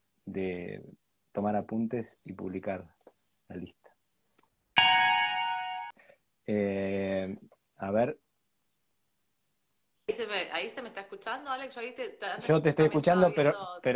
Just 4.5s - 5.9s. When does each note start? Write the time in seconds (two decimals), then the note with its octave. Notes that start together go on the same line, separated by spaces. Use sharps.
4.78 F#5 G#5 A#5